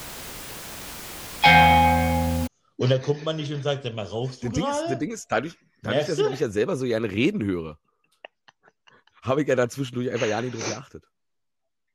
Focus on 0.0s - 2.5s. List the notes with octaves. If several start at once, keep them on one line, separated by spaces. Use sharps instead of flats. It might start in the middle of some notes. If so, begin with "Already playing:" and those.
E2 C5 F5 F#5 G#5